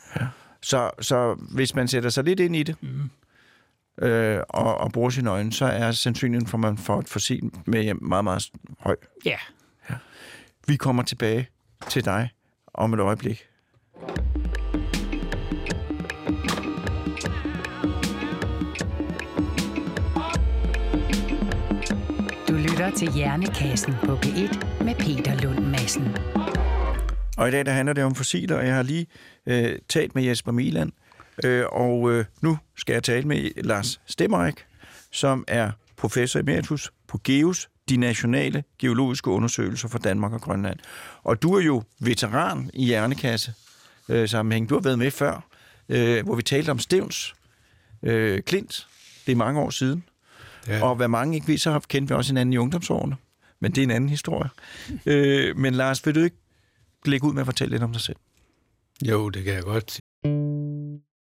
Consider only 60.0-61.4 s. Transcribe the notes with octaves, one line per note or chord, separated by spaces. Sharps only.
D3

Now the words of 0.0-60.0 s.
Ja. Så, så hvis man sætter sig lidt ind i det, mm. øh, og, og bruger sine øjne, så er sandsynligheden for, at man får et fossil med meget, meget høj. Ja. ja. Vi kommer tilbage til dig om et øjeblik. Lytter til Hjernekassen på P1 med Peter Lund Madsen. Og i dag der handler det om fossiler, og jeg har lige øh, talt med Jesper Milan, øh, og øh, nu skal jeg tale med Lars Stemmerik, som er professor emeritus på GEOS, de nationale geologiske undersøgelser for Danmark og Grønland. Og du er jo veteran i hjernekasse øh, sammenhæng. Du har været med før, øh, hvor vi talte om Stevns øh, Klint. Det er mange år siden. Ja. Og hvad mange ikke ved, så kendte vi også hinanden i ungdomsårene. Men det er en anden historie. øh, men Lars, vil du ikke lægge ud med at fortælle lidt om dig selv? Jo, det kan jeg godt.